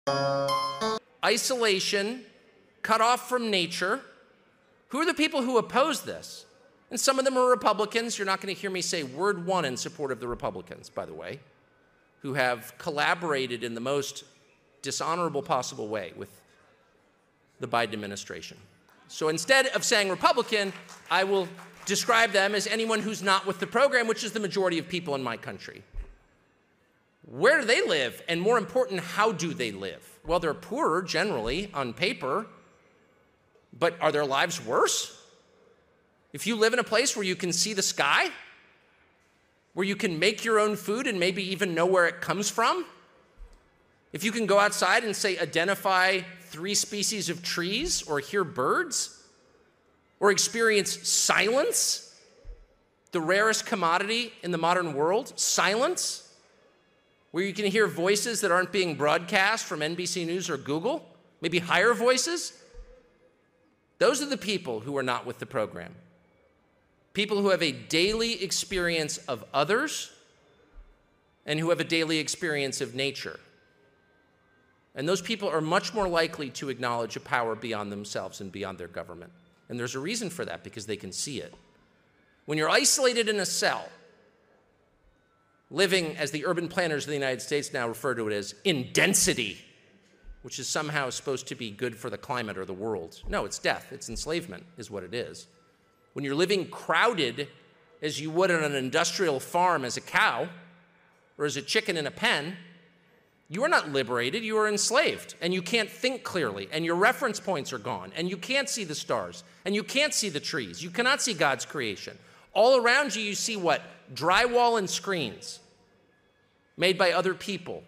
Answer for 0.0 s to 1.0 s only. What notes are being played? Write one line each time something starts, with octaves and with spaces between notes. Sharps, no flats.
C#3
C6
A3